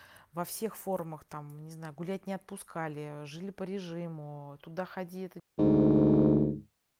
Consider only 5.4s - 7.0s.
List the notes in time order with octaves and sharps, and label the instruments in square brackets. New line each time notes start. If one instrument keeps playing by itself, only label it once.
[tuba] D2 [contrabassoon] G#2